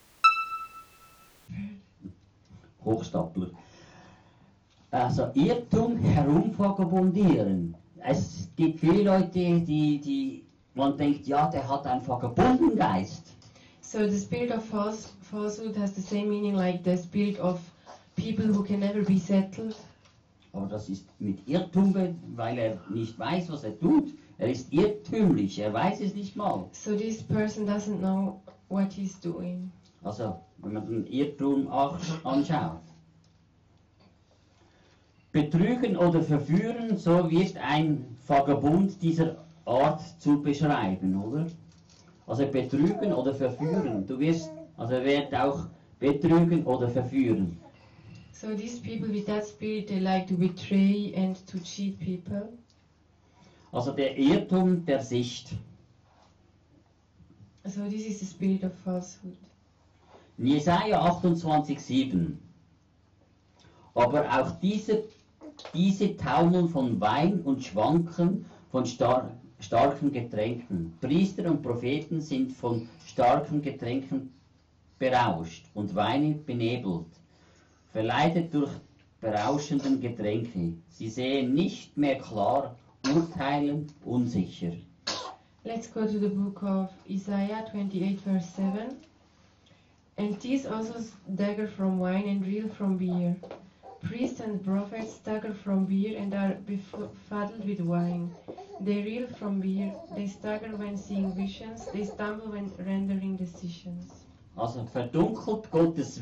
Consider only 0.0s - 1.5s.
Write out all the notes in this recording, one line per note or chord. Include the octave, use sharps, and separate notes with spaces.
E6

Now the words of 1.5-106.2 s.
word. Hochstapler. Also Irrtum herumvagabundieren. Es gibt viele Leute, die, die man denkt, ja, der hat einen Vagabundengeist. So the spirit of false, falsehood has the same meaning like the spirit of people who can never be settled. Aber das ist mit Irrtum, weil er nicht weiß, was er tut. Er ist irrtümlich, er weiß es nicht mal. So this person doesn't know what he's doing. Also, wenn man den Irrtum anschaut. Betrügen oder verführen, so wird ein Vagabund dieser Art zu beschreiben, oder? Also betrügen oder verführen. Du wirst, also er wird auch betrügen oder verführen. So these people with that spirit, they like to betray and to cheat people. Also der Irrtum der Sicht. So this is the spirit of falsehood. In Jesaja 28,7. Aber auch diese, diese taumeln von Wein und schwanken von star starken Getränken. Priester und Propheten sind von starken Getränken berauscht und Weine benebelt, verleitet durch berauschenden Getränke. Sie sehen nicht mehr klar, urteilen unsicher. Let's go to the book of Isaiah 28, verse 7. And these also stagger from wine and reel from beer. Priests and prophets stagger from beer and are befuddled with wine. They reel from beer, they stagger when seeing visions, they stumble when rendering decisions. Also verdunkelt Gottes